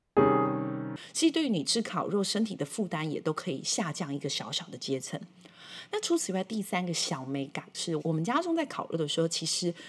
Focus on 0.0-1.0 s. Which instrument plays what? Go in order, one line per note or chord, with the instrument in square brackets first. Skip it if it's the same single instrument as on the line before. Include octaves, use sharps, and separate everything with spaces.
[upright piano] C3 D#3 G3 C#4 [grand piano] G#4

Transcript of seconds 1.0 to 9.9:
其实对于你吃烤肉身体的负担也都可以下降一个小小的阶层。那除此以外，第三个小美感是我们家中在烤肉的时候，其实